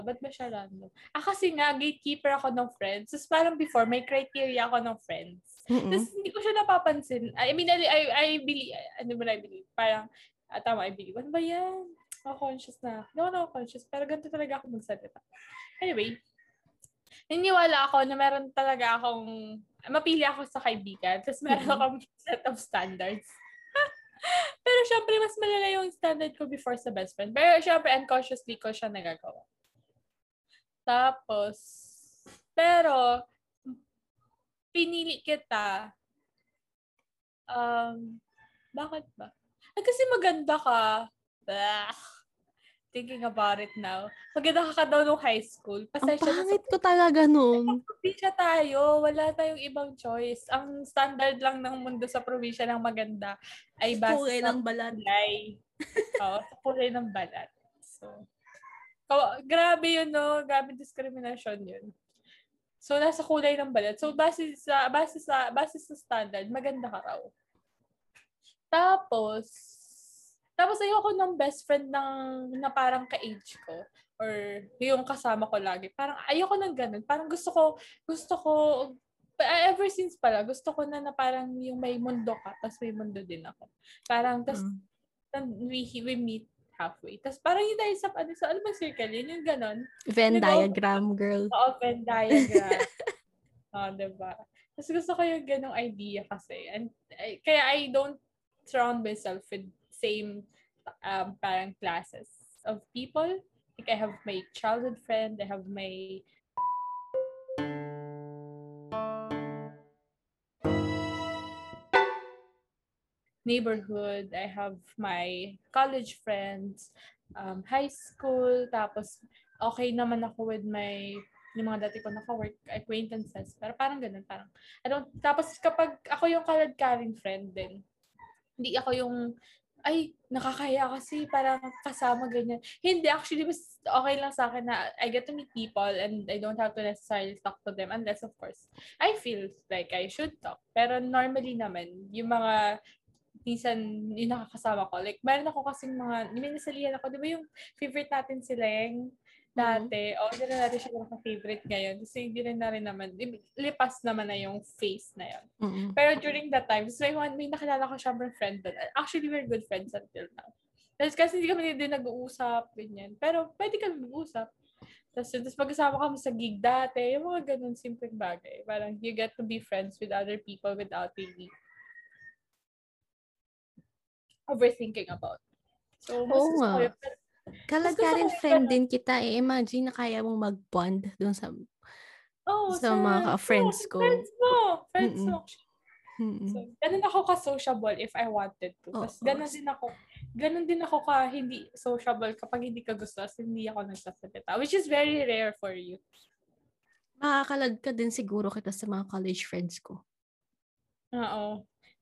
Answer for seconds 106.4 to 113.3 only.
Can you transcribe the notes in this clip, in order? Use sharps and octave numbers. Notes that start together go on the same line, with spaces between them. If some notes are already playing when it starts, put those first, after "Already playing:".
B5
C5
D3
A3
D3
F2 G#2 D#3 F3 E5 B5 E6
F#4 G4 B4 A5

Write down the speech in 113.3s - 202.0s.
neighborhood, I have my college friends, um, high school, tapos okay naman ako with my yung mga dati ko naka-work acquaintances. Pero parang ganun, parang, I don't, tapos kapag ako yung kalad-karing friend din, hindi ako yung, ay, nakakaya kasi parang kasama ganyan. Hindi, actually, mas okay lang sa akin na I get to meet people and I don't have to necessarily talk to them unless, of course, I feel like I should talk. Pero normally naman, yung mga minsan yung nakakasama ko. Like, meron ako kasing mga, minasalihan ako, di ba yung favorite natin si Leng dati, o hindi na natin siya favorite ngayon kasi hindi na rin naman, lipas naman na yung face na yun. Mm-mm. Pero during that time, so may, may nakilala ko siyempre friend doon. Actually, we're good friends until now. Tapos kasi hindi kami din nag-uusap, ganyan. Pero pwede kami mag-usap. Tapos, tapos pag-usama kami sa gig dati, yung mga ganun simpleng bagay. Parang you get to be friends with other people without really overthinking about. So, mas Oo gusto ko yun. Pero, Kalag gusto ka ko rin yung friend din kita eh. Imagine na kaya mong mag-bond dun sa... Oh, Sa mga friends ko. Friends mo. Friends mo. Mm-mm. So, ganun ako ka-sociable if I wanted to. Tapos Oo. ganun din ako ganun din ako ka hindi sociable kapag hindi ka gusto as hindi ako nagsasalita. Which is very rare for you. Makakalad ka din siguro kita sa mga college friends ko. Oo.